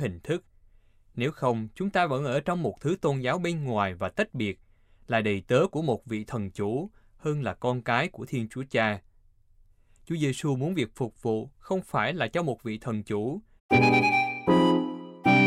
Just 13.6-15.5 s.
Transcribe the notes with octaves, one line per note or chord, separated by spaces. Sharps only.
B2 G#3 B3 D4 G4 G5
G#5
G5
G#5
G5
F3 C4 D#4 G#4 B5
C3 G3 D4 G4 G5